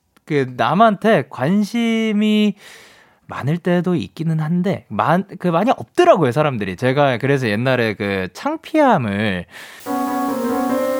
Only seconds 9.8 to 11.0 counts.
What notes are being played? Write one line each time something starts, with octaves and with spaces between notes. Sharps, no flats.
B3 C#4
B3 C#4
A#3 C4
C4
B3 C#4
C4 D4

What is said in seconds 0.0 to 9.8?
그, 남한테 관심이 많을 때도 있기는 한데, 만, 그, 많이 없더라고요, 사람들이. 제가 그래서 옛날에 그 창피함을